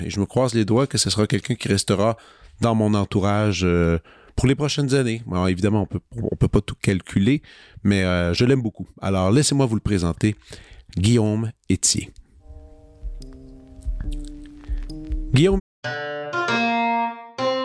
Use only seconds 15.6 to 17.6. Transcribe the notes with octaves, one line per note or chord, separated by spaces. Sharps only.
D3
F4
A#3
C4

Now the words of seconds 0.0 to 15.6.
et je me croise les doigts, que ce sera quelqu'un qui restera dans mon entourage euh, pour les prochaines années. Alors, évidemment, on peut, on peut pas tout calculer, mais euh, je l'aime beaucoup. Alors, laissez-moi vous le présenter. Guillaume Etier. Guillaume